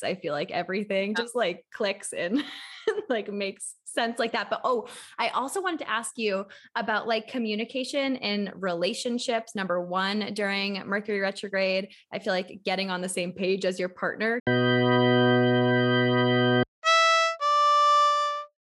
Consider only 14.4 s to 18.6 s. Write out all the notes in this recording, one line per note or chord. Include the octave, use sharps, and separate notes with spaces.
B2 B3 F#4 D#5 B5 G6
E5
D5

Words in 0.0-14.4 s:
I feel like everything Yeah. just like clicks and like makes sense like that. But oh, I also wanted to ask you about like communication in relationships. Number one, during Mercury retrograde, I feel like getting on the same page as your partner